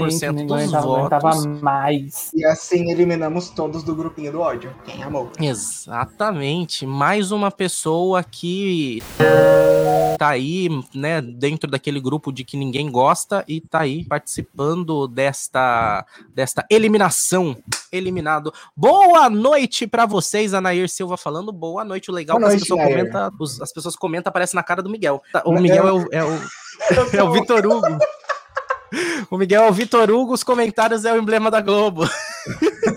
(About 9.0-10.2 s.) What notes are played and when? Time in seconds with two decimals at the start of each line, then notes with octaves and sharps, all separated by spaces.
9.20 D#3 C#5
9.85 F#5
9.95 E5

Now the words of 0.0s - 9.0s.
dos ninguém aguentava votos. mais. E assim eliminamos todos do grupinho do ódio. Quem amou? Exatamente, mais uma pessoa que